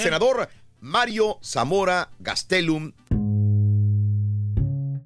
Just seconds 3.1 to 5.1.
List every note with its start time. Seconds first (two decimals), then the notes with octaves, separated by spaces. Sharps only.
3.11 G#2
4.57 C#3